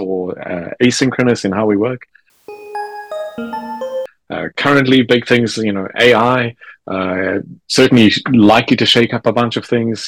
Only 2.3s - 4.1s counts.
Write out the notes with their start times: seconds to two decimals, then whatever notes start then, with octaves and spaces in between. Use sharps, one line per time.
2.48 G#4
2.75 G#5
3.11 D#5
3.38 A#3
3.53 A5
3.81 C5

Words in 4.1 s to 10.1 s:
Uh, currently, big things, you know, AI, uh, certainly likely to shake up a bunch of things.